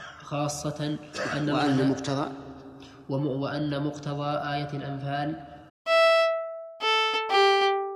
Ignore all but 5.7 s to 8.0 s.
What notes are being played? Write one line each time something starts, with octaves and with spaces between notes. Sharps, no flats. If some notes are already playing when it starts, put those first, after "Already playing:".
E5
A4
G4